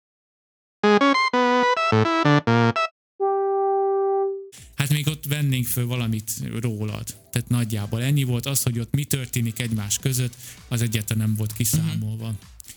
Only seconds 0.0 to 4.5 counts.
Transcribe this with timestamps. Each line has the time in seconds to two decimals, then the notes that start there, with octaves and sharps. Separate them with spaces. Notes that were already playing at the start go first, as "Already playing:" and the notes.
0.83 G#3
1.01 C#4
1.14 C6
1.33 B3
1.63 B4
1.77 E5
1.92 A2
2.05 E4
2.25 D3
2.47 A#2
2.76 E5
3.20 G4